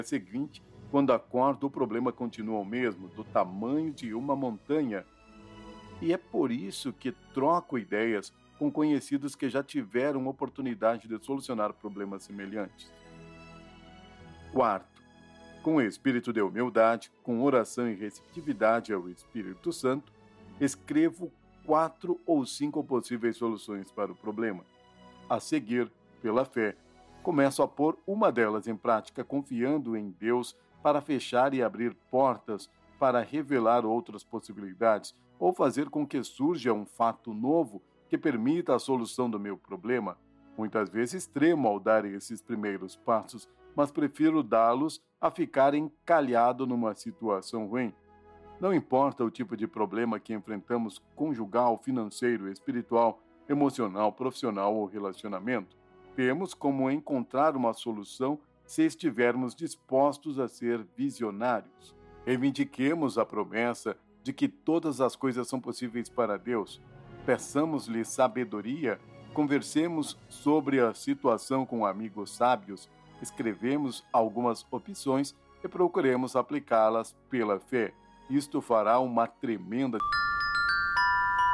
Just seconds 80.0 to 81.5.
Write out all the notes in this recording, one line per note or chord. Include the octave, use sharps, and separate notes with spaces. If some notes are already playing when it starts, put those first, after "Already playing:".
Already playing: D6
F6 A6
A6
F6
G6
B5 A6
B5